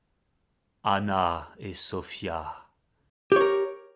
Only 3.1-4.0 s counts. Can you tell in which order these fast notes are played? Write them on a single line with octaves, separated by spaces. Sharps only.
G4 C#5 A#4